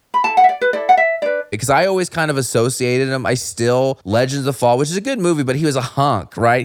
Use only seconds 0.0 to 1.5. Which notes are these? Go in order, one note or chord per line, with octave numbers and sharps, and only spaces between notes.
B5
E4 A4 A5
F#5
E5
D5
B4
E4 A4 D5
F#5
E5
D4 B4 D5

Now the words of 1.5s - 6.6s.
Because I always kind of associated him. I still, Legends of Fall, which is a good movie, but he was a hunk, right?